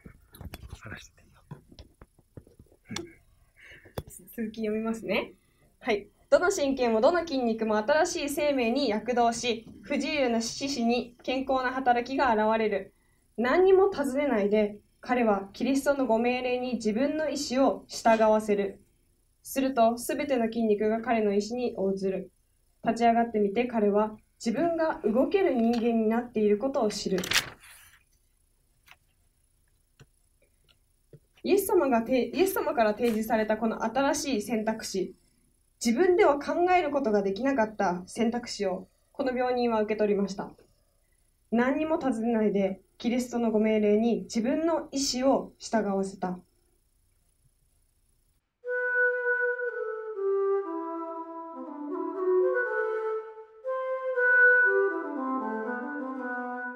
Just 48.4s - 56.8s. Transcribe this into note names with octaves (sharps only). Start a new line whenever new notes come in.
B4
B4
A4
G4
E4
E4
C4
E4
D4
F#4
E4
G4
F#4
C5
B4
A4
C5
B4
G4
E4
D4
C4
A3
B3
D4
C4
C4
B3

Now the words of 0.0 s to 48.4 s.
続き読みますね。はい。どの神経もどの筋肉も新しい生命に躍動し、不自由な獅子に健康な働きが現れる。何にも尋ねないで、彼はキリストのご命令に自分の意志を従わせる。すると、すべての筋肉が彼の意志に応ずる。立ち上がってみて彼は自分が動ける人間になっていることを知る。イエス様が、イエス様から提示されたこの新しい選択肢。自分では考えることができなかった選択肢を、この病人は受け取りました。何にも尋ねないで、キリストのご命令に自分の意志を従わせた。